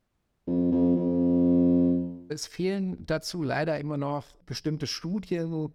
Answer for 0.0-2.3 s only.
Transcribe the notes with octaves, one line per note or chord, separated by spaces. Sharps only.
F2
F2
F2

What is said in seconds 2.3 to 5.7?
es fehlen dazu leider immer noch bestimmte Studien,